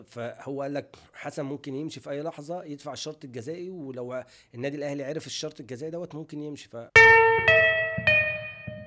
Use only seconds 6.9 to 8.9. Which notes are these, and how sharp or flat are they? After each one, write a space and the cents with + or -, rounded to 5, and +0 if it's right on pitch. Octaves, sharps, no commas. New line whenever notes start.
A4 +45
E5 -35
D#5 -20